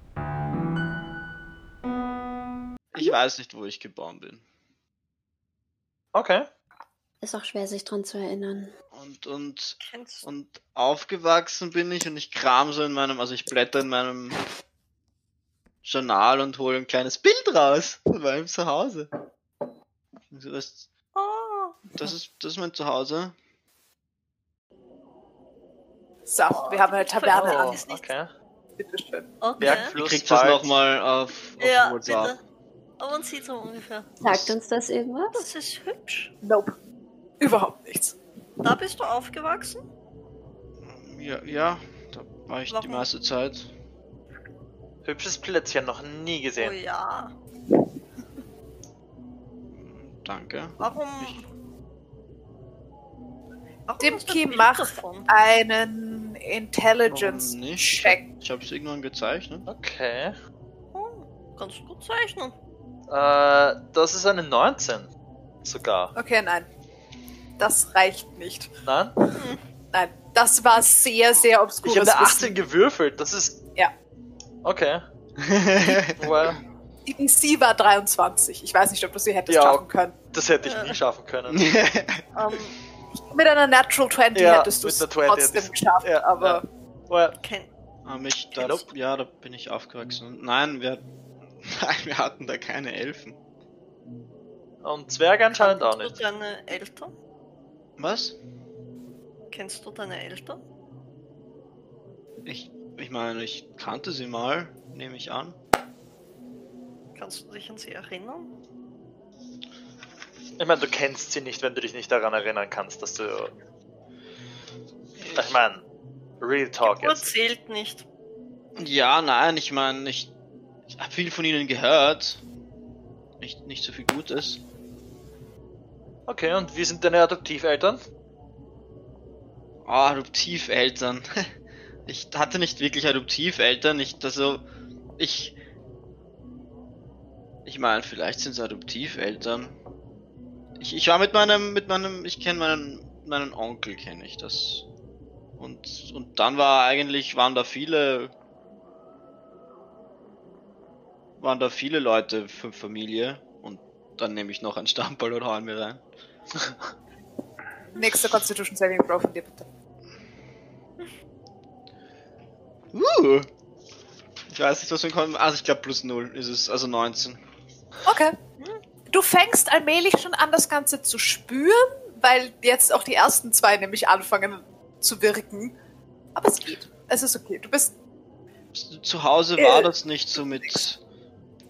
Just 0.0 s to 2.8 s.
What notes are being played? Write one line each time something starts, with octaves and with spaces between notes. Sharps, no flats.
D2
E3
F#6
B3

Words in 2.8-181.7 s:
Ich weiß nicht, wo ich geboren bin. Okay. Ist auch schwer, sich dran zu erinnern. Und, und? Und aufgewachsen bin ich und ich kram so in meinem, also ich blätter in meinem Journal und hole ein kleines Bild raus von meinem Zuhause. So, Das, Ah, das, ist, das ist mein Zuhause. So, wir haben eine Taverne Oh, okay. Bitteschön. okay. Bergfluss, Ihr kriegt das nochmal auf, auf Ja, WhatsApp. Bitte. Aber man sieht so ungefähr. Sagt uns das irgendwas? Das ist hübsch. Nope. Überhaupt nichts. Da bist du aufgewachsen? Ja, ja, da war ich die Warum? meiste Zeit. Hübsches Plätzchen, noch nie Oh gesehen. ja. Danke. Warum? Warum ein Kim Bild macht davon? einen Warum Intelligence-Check. nicht? Ich hab's irgendwann gezeichnet. Okay. Oh, kannst du gut zeichnen. Äh, das ist eine 19. Sogar. Okay, nein. Das reicht nicht. Nein? Nein, das war sehr, sehr Ich obskures habe eine Wissen. 18 gewürfelt. Das ist. Ja. Okay. Well, Die DC war 23. Ich weiß nicht, ob du sie hättest Ja. schaffen können. das hätte ich Ja. nie schaffen können. Ähm, Mit einer Natural 20 Ja, hättest du mit es einer 20 hätte trotzdem geschafft, ja, aber Well, kenn, Ah, mich, da, ja, da bin ich aufgewachsen. Nein, wir, nein, wir hatten da keine Elfen. und Zwerge anscheinend auch kennst nicht. du deine Eltern? Was? Kennst du deine Eltern? Ich, ich meine, ich kannte sie mal, nehme ich an. Kannst du dich an sie erinnern? Ich meine, du kennst sie nicht, wenn du dich nicht daran erinnern kannst, dass du. Ich meine, Real Talk Geburt jetzt. zählt nicht. Ja, nein, ich meine, ich, ich habe viel von ihnen gehört. Nicht, nicht so viel Gutes. Okay, und wie sind deine Adoptiveltern? Oh, Adoptiveltern. Ich hatte nicht wirklich Adoptiveltern. Ich, also, ich. Ich meine, vielleicht sind es Adoptiveltern. Ich, ich war mit meinem, mit meinem, ich kenne meinen, meinen Onkel, kenne ich das. Und, und dann war eigentlich, waren da viele, waren da viele Leute für Familie. Und dann nehme ich noch ein Stammball und hau ihn mir rein. nächster Constitution Saving Throw von dir bitte. Uh. Ich weiß nicht, was ein Kon Also ich glaube plus 0 ist es, also 19. Okay. Du fängst allmählich schon an, das Ganze zu spüren, weil jetzt auch die ersten zwei nämlich anfangen zu wirken. Aber es geht. Es ist okay. Du bist. Zu Hause war Äh. das nicht so mit